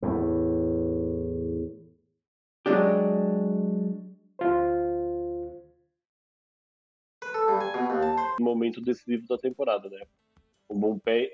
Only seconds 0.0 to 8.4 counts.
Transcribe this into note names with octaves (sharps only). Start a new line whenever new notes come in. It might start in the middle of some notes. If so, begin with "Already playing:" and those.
E2 A2
F#3 G#3 D4 G4
D2 F4 C5
B4
A4
G2
G#5
B2
D#2
A5
C5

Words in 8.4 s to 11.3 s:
momento decisivo da temporada, né? Um bullpen,